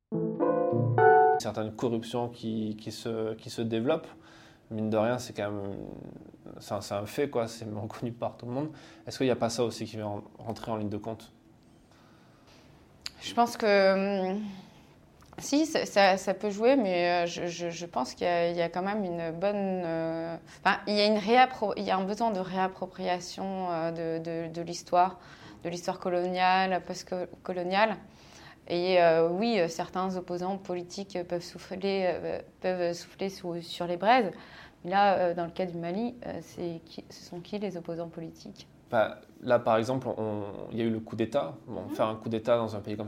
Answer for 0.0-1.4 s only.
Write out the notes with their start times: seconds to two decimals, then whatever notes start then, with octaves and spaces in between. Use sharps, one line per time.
0.12 E3 A3
0.40 D4 F4 B4 C5
0.72 A#2 D3
0.98 F#4 G4 A4 F#5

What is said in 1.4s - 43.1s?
certaine corruption qui, qui, se, qui se développe. Mine de rien, c'est quand même c'est un, fait, quoi. C'est reconnu par tout le monde. Est-ce qu'il n'y a pas ça aussi qui vient rentrer en ligne de compte? Je pense que hum, si, ça, peut jouer, mais euh, je, pense qu'il y, a quand même une bonne. Euh, enfin, il y a une il y a un besoin de réappropriation euh, de l'histoire, de l'histoire coloniale, post-coloniale. Et euh, oui, euh, certains opposants politiques peuvent souffler, euh, peuvent souffler sur les braises. Mais là, dans le cas du Mali, ce sont qui les opposants politiques? Bah, Là, par exemple, il y a eu le coup d'État. Bon, mhm. Faire un coup d'État dans un pays comme